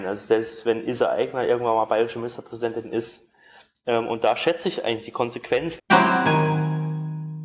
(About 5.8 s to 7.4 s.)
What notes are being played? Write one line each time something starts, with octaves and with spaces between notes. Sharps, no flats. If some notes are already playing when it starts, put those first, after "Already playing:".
F#3 C4 E4 F#4 G4 G5
D#3 G#5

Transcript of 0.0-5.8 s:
Also selbst wenn Ilse Aigner irgendwann mal bayerische Ministerpräsidentin ist, ähm, und da schätze ich eigentlich die Konsequenz